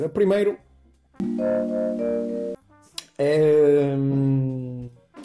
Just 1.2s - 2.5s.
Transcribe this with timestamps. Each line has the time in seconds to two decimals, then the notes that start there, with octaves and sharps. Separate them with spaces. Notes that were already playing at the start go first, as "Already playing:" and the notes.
Already playing: G3 A#3 D4 F4
1.38 C5 D#5
1.69 C5 D#5
1.99 A#4 D5
2.29 G3 C4 F4 A#4 D5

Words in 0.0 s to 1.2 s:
O primeiro